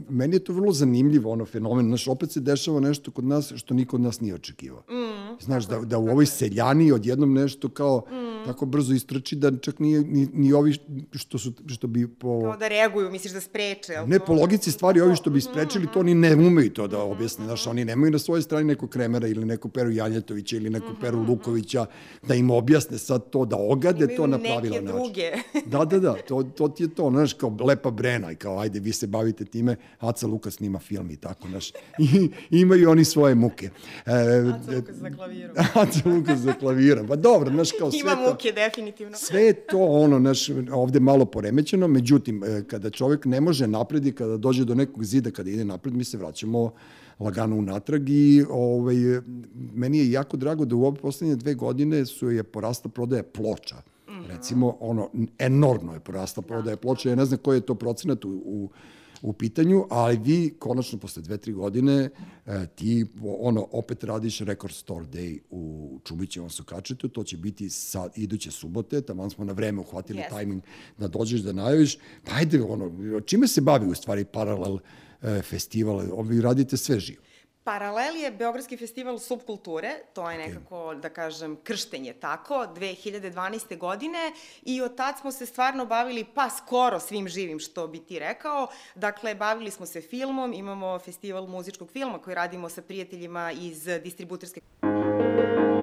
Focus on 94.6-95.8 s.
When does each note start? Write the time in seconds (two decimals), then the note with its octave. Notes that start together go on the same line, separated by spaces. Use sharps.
94.83 G#2
95.02 G#2
95.20 A#3
95.38 A#3
95.57 G#2